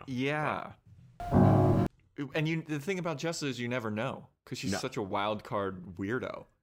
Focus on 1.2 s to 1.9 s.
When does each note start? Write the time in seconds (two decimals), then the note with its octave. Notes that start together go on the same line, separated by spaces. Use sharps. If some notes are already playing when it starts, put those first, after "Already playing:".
Already playing: F5
1.32 G#1 F#2 C#3
1.69 A#2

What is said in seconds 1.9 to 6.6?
And you, the thing about Jessa is you never know because she's No. such a wild card weirdo.